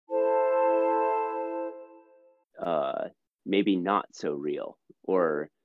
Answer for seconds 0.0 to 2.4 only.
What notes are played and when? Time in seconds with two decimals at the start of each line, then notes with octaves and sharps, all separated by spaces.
0.10 E4 A4 C5 A5